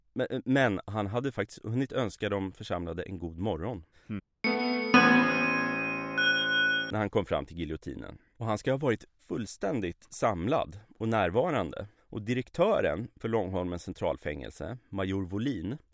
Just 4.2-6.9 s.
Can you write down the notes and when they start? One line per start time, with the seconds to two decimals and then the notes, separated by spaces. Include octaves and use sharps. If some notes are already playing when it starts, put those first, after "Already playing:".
4.44 A3 B3 C#7
4.94 A1 B3 C5 G#6 D#7
6.18 F#6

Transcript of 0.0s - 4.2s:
Men, men han hade faktiskt hunnit önska de församlade en god morgon Mm.